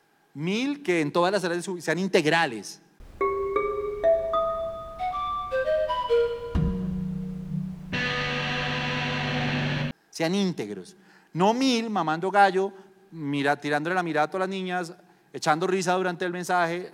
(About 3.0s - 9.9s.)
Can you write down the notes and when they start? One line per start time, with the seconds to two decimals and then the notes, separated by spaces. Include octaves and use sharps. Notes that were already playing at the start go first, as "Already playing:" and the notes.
3.21 G4
3.56 G#4
4.04 E5
4.33 D#6
4.99 F#5
5.12 D6
5.51 C5
5.65 D#5
5.88 B5
6.09 A#4
6.55 D#3 F#3
7.93 D2 B3